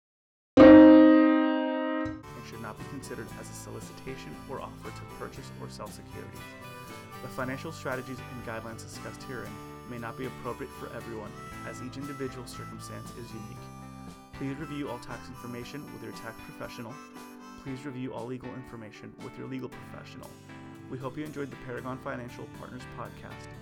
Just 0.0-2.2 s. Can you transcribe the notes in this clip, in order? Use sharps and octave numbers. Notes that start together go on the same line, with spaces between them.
C4 D#4